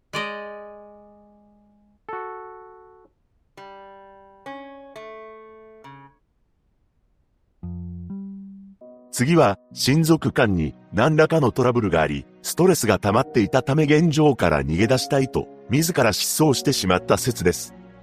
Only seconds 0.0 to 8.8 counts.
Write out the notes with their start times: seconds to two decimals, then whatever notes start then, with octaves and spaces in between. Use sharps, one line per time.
0.13 G#3 D5 D#5
2.09 F#4 A4
3.57 G3
4.46 C#4
4.96 A3
5.84 C#3
7.63 F2
8.10 G3